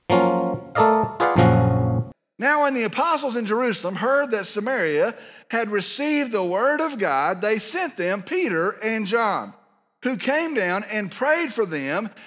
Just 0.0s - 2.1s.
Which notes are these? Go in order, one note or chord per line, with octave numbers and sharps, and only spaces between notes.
F3 F#3 A#3 C#4 F4
A3 A4 A#4 D5 D#5 F5
F4 G#4 B4 D5 F5 F#5
A#1 F#2 C#3 F3 C#4 F#4